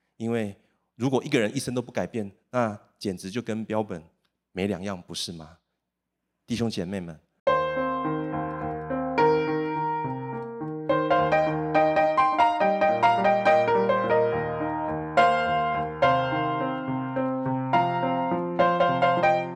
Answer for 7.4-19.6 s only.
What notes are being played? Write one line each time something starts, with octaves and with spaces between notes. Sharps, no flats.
D#2 C5
C4
D#3
D#2
D#2
C4
D#3 A#4
D#3
D#3
C3
A#3
D#3
D#3 C5
C5 F5
D#2
D#5 G5
D#3
D#4 D#5 G5
D#5 G5
D#4
G5 C6
D#4
F5 A#5
G3 D#5 G5
D#5 G5
A#2
F5 A#5
G3
D#5 G5
A#2 D#5 G5
A#4
G3
C5
A#2
A#4 D#5
D#2
D#4
D#2
A#3 C5 F5
D#2
D#2
C3 C5 F5
D#3
C4
C3
C4
C3
F3 F5 A#5
C4
F3
F3 C5 F5
C5 F5
C3
C5 F5
F3
D#5 G5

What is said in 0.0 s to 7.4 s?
因为如果一个人一生都不改变，那简直就跟标本没两样，不是吗？弟兄姐妹们，